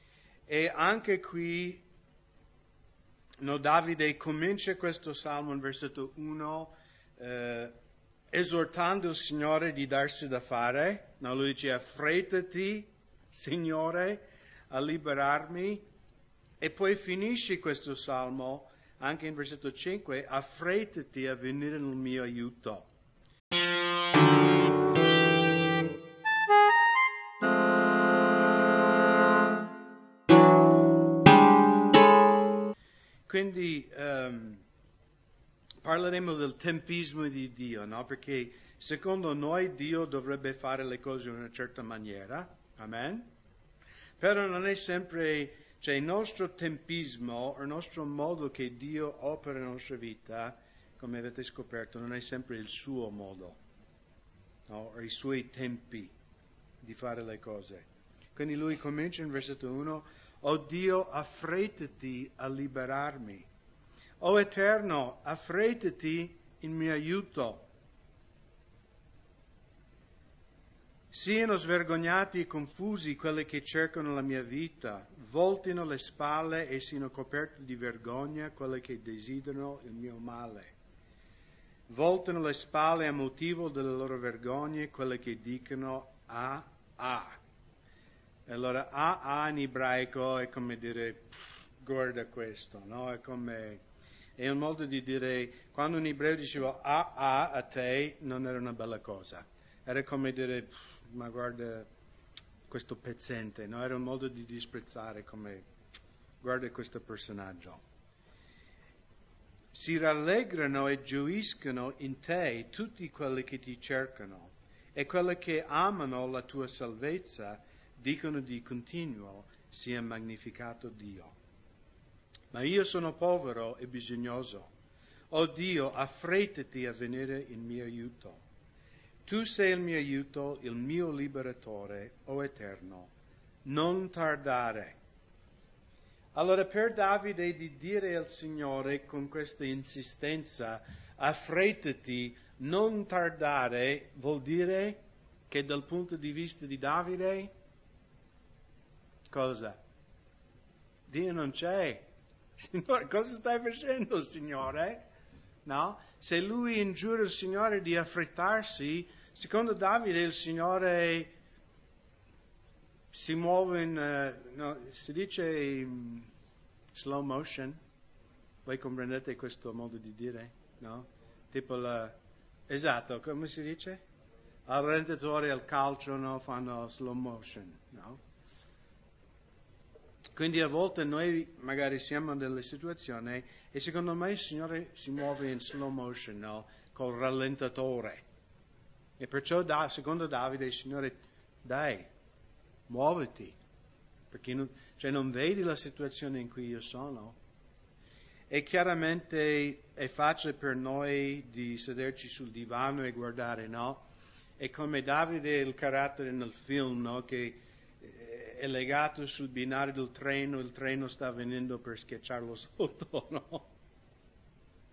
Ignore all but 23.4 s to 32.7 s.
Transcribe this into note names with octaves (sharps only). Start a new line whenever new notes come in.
F3
F#2 D3 D#3 F#4
E3 G4
A5
G#4
A#5
C6
F3 G#3 A3 C4
E3 F#3 D4
G3 G#3 D4 G4
G#3 A4 C#5 B5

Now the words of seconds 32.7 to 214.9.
Quindi um, parleremo del tempismo di Dio, no? Perché secondo noi Dio dovrebbe fare le cose in una certa maniera, Amen? Però non è sempre, cioè il nostro tempismo, il nostro modo che Dio opera nella nostra vita, come avete scoperto, non è sempre il suo modo, no? i suoi tempi di fare le cose. Quindi lui comincia in versetto 1, O Dio, affrettati a liberarmi. O Eterno, affrettati in mio aiuto. Siano svergognati e confusi quelli che cercano la mia vita, voltino le spalle e siano coperti di vergogna quelli che desiderano il mio male. Voltano le spalle a motivo delle loro vergogne quelli che dicono a a. Allora a a in ebraico è come dire guarda questo, no? È come è un modo di dire quando un ebreo diceva a a a te non era una bella cosa. Era come dire pff, ma guarda questo pezzente, no? Era un modo di disprezzare come guarda questo personaggio. Si rallegrano e gioiscono in te tutti quelli che ti cercano e quelli che amano la tua salvezza dicono di continuo sia magnificato Dio. Ma io sono povero e bisognoso. O oh Dio, affrettati a venire in mio aiuto. Tu sei il mio aiuto, il mio liberatore, o oh Eterno. Non tardare. Allora per Davide di dire al Signore con questa insistenza, affrettati, non tardare, vuol dire che dal punto di vista di Davide, cosa? Dio non c'è. Signore, cosa stai facendo, Signore? No? Se lui ingiura il Signore di affrettarsi, secondo Davide il Signore si muove in, uh, no, si dice in slow motion. Voi comprendete questo modo di dire? No? Tipo la, esatto, come si dice? Al rentatore al calcio no, fanno slow motion, no? Quindi a volte noi magari siamo in delle situazioni e secondo me il Signore si muove in slow motion, no? Col rallentatore. E perciò da, secondo Davide il Signore, dai, muoviti, perché non, cioè non vedi la situazione in cui io sono. E chiaramente è facile per noi di sederci sul divano e guardare, no? È come Davide il carattere nel film, no? Che è legato sul binario del treno, il treno sta venendo per schiacciarlo sotto, no?